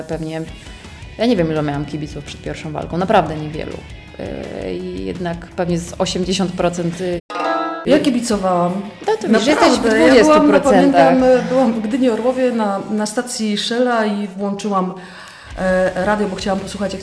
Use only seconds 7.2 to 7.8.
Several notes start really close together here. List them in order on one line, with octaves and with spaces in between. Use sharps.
G#3 F3 D#3 E4